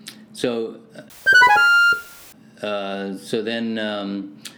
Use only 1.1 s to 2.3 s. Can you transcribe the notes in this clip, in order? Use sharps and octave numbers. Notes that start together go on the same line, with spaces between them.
G6
F#6
B5
G#5
F6